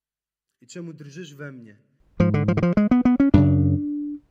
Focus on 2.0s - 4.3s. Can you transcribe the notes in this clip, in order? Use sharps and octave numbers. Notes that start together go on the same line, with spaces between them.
G#2 F3
D3
F3
D3
F3
G#3
B3
B3
C#4
F#2 C#3 D4